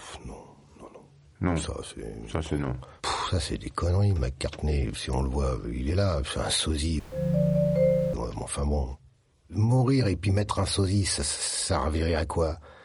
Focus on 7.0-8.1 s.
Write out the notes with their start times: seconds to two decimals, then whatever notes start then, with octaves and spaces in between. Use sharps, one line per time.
7.12 D2 D3 F3 C5
7.34 D5
7.55 D5
7.76 C5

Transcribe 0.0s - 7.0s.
non, non, non. Ça, c'est, ça c'est non. Pff, ça, c'est des conneries. McCartney, si on le voit, il est là, c'est un sosie.